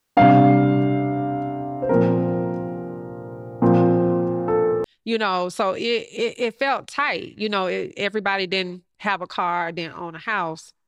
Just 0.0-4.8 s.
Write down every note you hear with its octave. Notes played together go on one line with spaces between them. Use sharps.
C3 G3 D4 F5
C5
A#2 F3 C4 A#4
A#2 F3 C4
A4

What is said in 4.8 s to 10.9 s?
you know, so it, it, it felt tight. You know, it, everybody didn't have a car, didn't own a house,